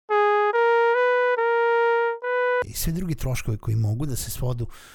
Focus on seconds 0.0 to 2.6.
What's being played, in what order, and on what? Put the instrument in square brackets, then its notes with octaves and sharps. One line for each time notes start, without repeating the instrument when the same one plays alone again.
[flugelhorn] G#4
A#4
B4
A#4
B4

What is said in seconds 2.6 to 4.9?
I sve drugi troškovi koji mogu da se svodu